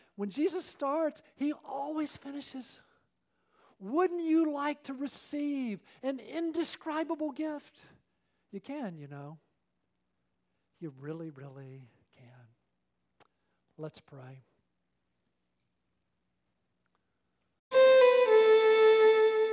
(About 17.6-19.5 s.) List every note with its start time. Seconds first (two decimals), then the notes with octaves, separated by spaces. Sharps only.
17.73 C5
18.01 B4
18.29 A4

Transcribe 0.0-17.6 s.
When Jesus starts, he always finishes. Wouldn't you like to receive an indescribable gift? You can, you know. You really, really can. Let's pray.